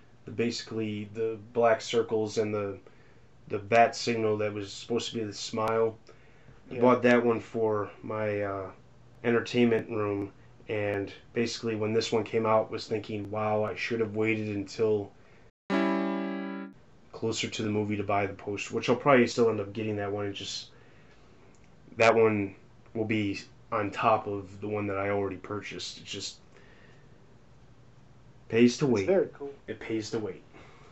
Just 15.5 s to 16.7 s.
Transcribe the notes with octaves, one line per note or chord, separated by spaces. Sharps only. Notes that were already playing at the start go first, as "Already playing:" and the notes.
G3 C#4 E4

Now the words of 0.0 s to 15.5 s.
the basically the black circles and the the bat signal that was supposed to be the smile. I bought that one for my uh, entertainment room, and basically when this one came out, was thinking, wow, I should have waited until